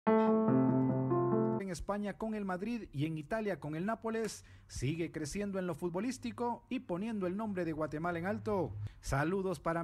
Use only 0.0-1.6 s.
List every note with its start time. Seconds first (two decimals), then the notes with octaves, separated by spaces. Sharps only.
0.07 A3
0.27 A3
0.48 C3
0.69 C3
0.89 C3
1.10 F4
1.32 A3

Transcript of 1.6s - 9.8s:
en España con el Madrid y en Italia con el Nápoles, sigue creciendo en lo futbolístico y poniendo el nombre de Guatemala en alto. Saludos para